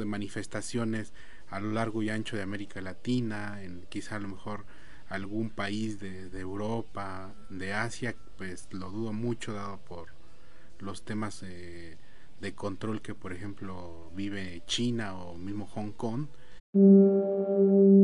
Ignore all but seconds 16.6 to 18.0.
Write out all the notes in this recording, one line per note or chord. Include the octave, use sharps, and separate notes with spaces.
G3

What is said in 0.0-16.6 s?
de manifestaciones a lo largo y ancho de América Latina, en quizá a lo mejor algún país de, Europa, de Asia, pues lo dudo mucho dado por los temas de control que por ejemplo vive China o mismo Hong Kong.